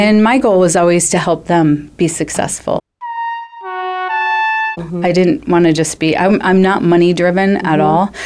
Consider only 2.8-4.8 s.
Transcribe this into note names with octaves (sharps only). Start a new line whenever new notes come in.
A#5
F#4
A5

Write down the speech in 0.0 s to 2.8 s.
And my goal was always to help them be successful.